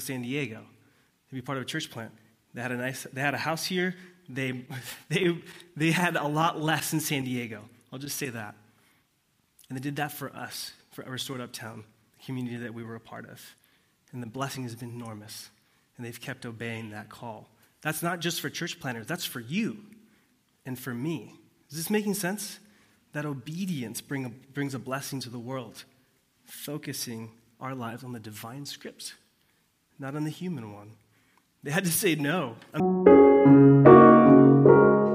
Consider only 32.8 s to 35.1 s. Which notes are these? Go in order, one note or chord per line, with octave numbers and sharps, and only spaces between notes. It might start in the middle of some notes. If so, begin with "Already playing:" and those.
Already playing: F#3
C#4 G#4
C#3
A#3 D#4 F#4
C#3
G#3 F#4 A#4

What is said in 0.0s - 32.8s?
San Diego to be part of a church plant. They had a nice, they had a house here. They, they, they had a lot less in San Diego. I'll just say that. And they did that for us, for Restored Uptown community that we were a part of. And the blessing has been enormous. And they've kept obeying that call. That's not just for church planners, that's for you and for me. Is this making sense? That obedience bring a, brings a blessing to the world, focusing our lives on the divine script, not on the human one. They had to say no. I'm